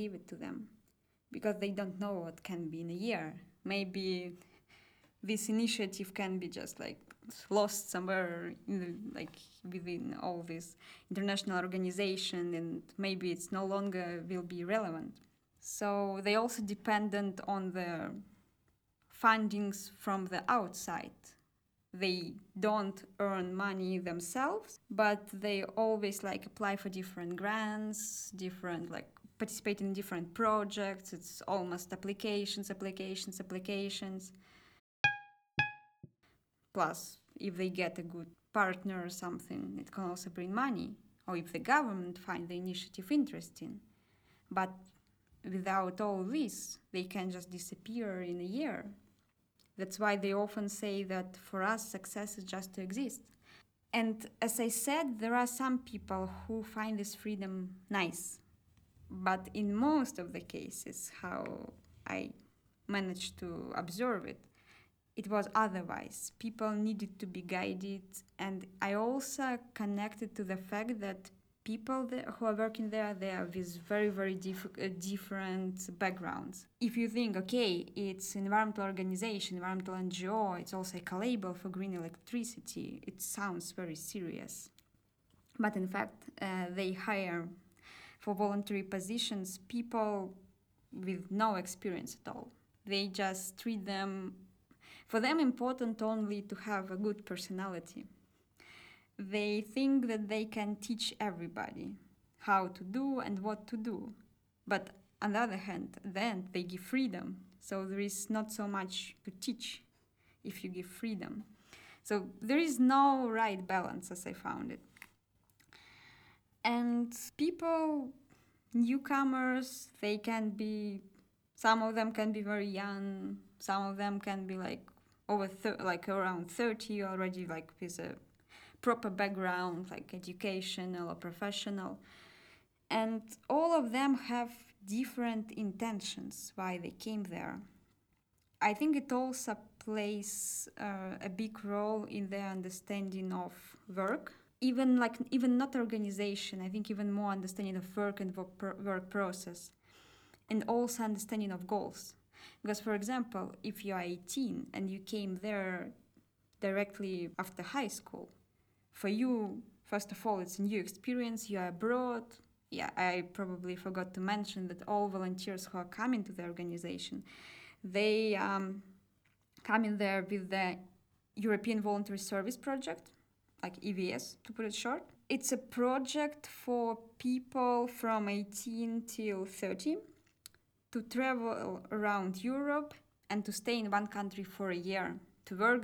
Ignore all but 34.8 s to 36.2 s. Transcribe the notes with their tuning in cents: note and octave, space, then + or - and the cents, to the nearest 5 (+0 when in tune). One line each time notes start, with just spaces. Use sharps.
G#5 -25
G#5 +10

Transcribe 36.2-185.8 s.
Plus if they get a good partner or something it can also bring money. Or if the government find the initiative interesting. But without all this they can just disappear in a year that's why they often say that for us, success is just to exist. And as I said, there are some people who find this freedom nice. But in most of the cases, how I managed to observe it, it was otherwise. People needed to be guided. And I also connected to the fact that people who are working there they are with very very diff- uh, different backgrounds. If you think okay it's environmental organization environmental ngo it's also a label for green electricity it sounds very serious. But in fact uh, they hire for voluntary positions people with no experience at all. They just treat them for them important only to have a good personality they think that they can teach everybody how to do and what to do. But on the other hand, then they give freedom. So there is not so much to teach if you give freedom. So there is no right balance as I found it. And people, newcomers, they can be, some of them can be very young, some of them can be like over, like around 30 already, like with a proper background, like educational or professional. And all of them have different intentions why they came there. I think it also plays uh, a big role in their understanding of work. Even like even not organization, I think even more understanding of work and work process, and also understanding of goals. Because, for example, if you are 18 and you came there directly after high school, for you, first of all, it's a new experience. You are abroad. Yeah, I probably forgot to mention that all volunteers who are coming to the organization, they um, come in there with the European Voluntary Service Project, like EVS to put it short. It's a project for people from 18 till 30 to travel around Europe and to stay in one country for a year, to work